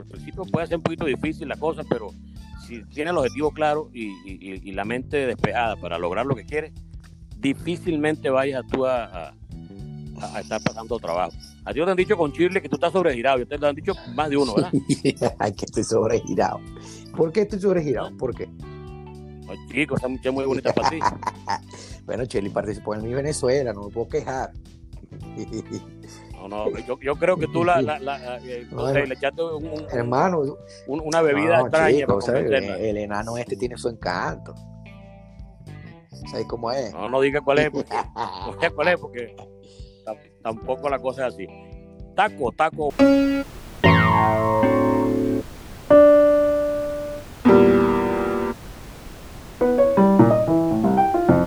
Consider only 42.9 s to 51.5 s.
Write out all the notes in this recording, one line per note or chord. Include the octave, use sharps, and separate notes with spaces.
C#4
F#2 A2 E3 A#5 C6 C#6
C4 D4 F#4
D4
E2 A#2 G3
B3
C#5
G3
A#2
D#5
E3
A2
C2
G5
F4
F2